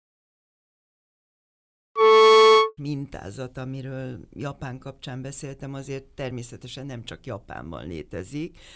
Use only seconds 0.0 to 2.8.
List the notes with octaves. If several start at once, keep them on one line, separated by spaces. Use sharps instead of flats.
A4 C#6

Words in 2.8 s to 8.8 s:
mintázat, amiről Japán kapcsán beszéltem, azért természetesen nem csak Japánban létezik,